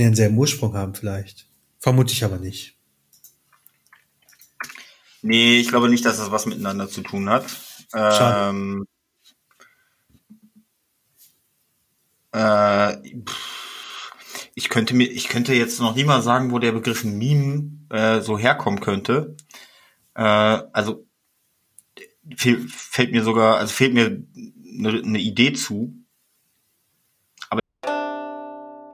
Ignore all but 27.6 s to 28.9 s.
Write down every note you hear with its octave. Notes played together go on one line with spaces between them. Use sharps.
C3 D4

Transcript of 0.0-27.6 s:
ja einen selben Ursprung haben, vielleicht. Vermute ich aber nicht. Nee, ich glaube nicht, dass das was miteinander zu tun hat. Schade. Ähm, äh, ich könnte mir, ich könnte jetzt noch nie mal sagen, wo der Begriff Meme äh, so herkommen könnte. Äh, also fehl, fällt mir sogar, also fehlt mir eine, eine Idee zu. Aber